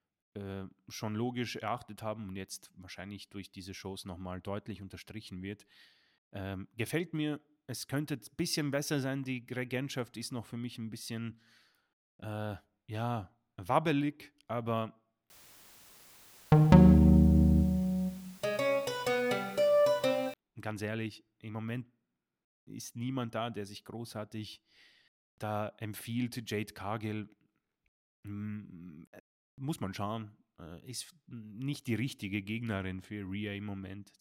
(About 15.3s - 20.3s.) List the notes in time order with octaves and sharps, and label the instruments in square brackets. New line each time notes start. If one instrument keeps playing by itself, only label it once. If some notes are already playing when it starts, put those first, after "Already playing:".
[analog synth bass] D#3
[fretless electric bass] D#2 [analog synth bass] F#3
[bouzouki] G#3
C#4
B4
B3
G3
D5
B4
C4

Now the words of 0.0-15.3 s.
äh, schon logisch erachtet haben und jetzt wahrscheinlich durch diese Shows nochmal deutlich unterstrichen wird. Ähm, gefällt mir. Es könnte ein bisschen besser sein. Die Regentschaft ist noch für mich ein bisschen, äh, ja, wabbelig, aber